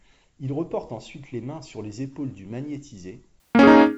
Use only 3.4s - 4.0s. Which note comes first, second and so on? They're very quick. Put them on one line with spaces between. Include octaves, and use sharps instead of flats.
A#3 C#4 G#4 D#4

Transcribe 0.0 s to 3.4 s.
Il reporte ensuite les mains sur les épaules du magnétisé,